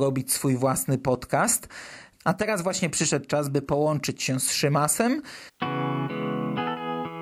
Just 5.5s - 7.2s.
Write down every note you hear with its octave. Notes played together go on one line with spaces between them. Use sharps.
C#3 E3 B3 F#4
C#3 E3 G#3 B3
E3 B3 G#4
A4
G#4
E3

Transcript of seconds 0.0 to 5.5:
robić swój własny podcast. A teraz właśnie przyszedł czas, by połączyć się z Szymasem